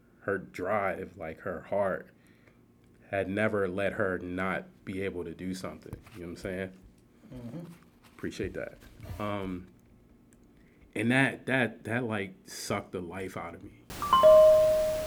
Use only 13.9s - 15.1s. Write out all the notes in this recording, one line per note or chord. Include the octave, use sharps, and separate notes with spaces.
D6
C6
D#5